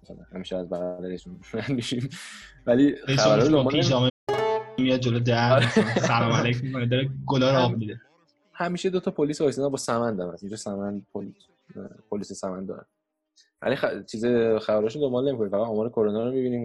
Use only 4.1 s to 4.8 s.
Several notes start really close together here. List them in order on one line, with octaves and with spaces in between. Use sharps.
G#4 A3 A4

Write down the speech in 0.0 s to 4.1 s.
مثلا همیشه از بغل رئیس جمهور میشیم. ولی خبرا رو پیژامه